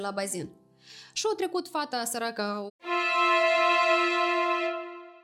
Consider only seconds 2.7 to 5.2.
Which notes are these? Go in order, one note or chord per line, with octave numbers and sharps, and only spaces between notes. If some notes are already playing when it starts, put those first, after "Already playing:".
F4 E5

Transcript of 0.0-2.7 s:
la bazin. Și a trecut fata săracă